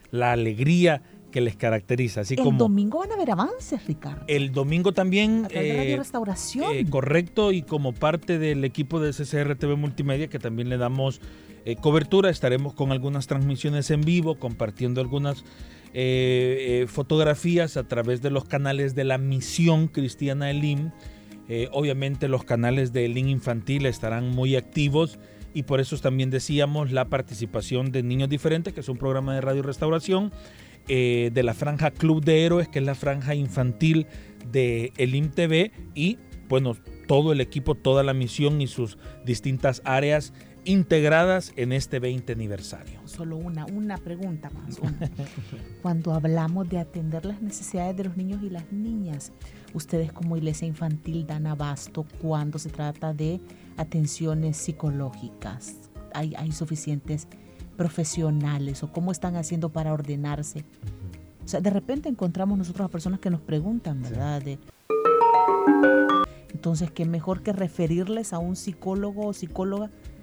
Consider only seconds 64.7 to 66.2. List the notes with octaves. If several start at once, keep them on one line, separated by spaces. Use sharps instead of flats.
A4
A#4
A#5
F#5
G4
D4
C5
D6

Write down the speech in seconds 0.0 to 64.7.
la alegría que les caracteriza. Así el como, domingo van a haber avances, Ricardo. El domingo también. Eh, Restauración. Eh, correcto, y como parte del equipo de CCR TV Multimedia, que también le damos eh, cobertura. Estaremos con algunas transmisiones en vivo, compartiendo algunas eh, eh, fotografías a través de los canales de la Misión Cristiana Elim. obviamente los canales de Elim Infantil estarán muy activos y por eso también decíamos la participación de Niños Diferentes, que es un programa de radio restauración, de la franja Club de Héroes, que es la franja infantil de Elim TV y bueno, todo el equipo, toda la misión y sus distintas áreas integradas en este 20 aniversario. Solo una, una pregunta más. Cuando hablamos de atender las necesidades de los niños y las niñas, ustedes como iglesia infantil dan abasto cuando se trata de atenciones psicológicas. ¿Hay, hay suficientes profesionales o cómo están haciendo para ordenarse? O sea, de repente encontramos nosotros a personas que nos preguntan, ¿verdad?